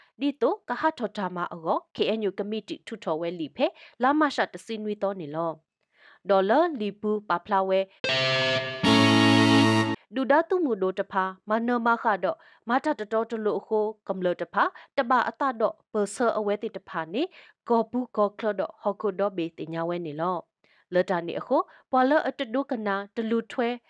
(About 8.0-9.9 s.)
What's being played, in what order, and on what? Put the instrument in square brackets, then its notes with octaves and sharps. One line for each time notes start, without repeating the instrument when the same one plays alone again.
[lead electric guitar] C5 E5
[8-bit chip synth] A2 A3 A#5 [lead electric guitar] C#4